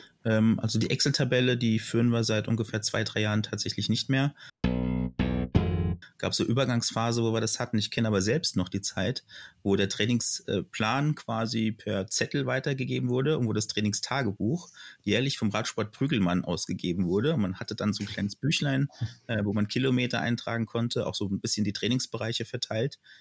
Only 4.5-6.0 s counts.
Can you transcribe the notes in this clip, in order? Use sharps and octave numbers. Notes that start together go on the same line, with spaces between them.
B1
B1 E2
G#1 F2 G#3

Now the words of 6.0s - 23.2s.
Gab so Übergangsphase, wo wir das hatten. Ich kenne aber selbst noch die Zeit, wo der Trainingsplan quasi per Zettel weitergegeben wurde und wo das Trainingstagebuch jährlich vom Radsport Prügelmann ausgegeben wurde. Und man hatte dann so ein kleines Büchlein, äh, wo man Kilometer eintragen konnte, auch so ein bisschen die Trainingsbereiche verteilt.